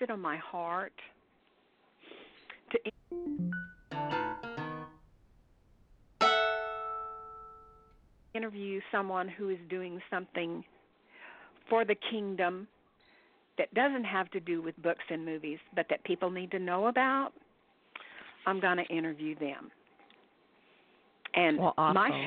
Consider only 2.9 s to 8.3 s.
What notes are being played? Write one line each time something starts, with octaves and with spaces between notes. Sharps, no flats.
F4
D4
F3
F#6
D3 E3
A2 D#4 F4 B4 A5
A#3
D#3 B3
A4 E5 F#5